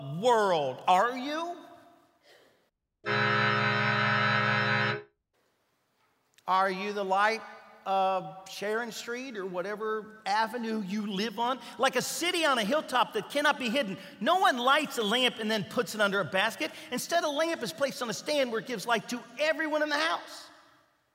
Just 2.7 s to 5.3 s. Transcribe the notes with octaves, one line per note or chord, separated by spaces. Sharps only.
A#2 C#3 G#3 C5 E6 A6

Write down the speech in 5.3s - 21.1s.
Are you the light uh, Sharon Street or whatever avenue you live on, like a city on a hilltop that cannot be hidden. No one lights a lamp and then puts it under a basket. Instead, a lamp is placed on a stand where it gives light to everyone in the house.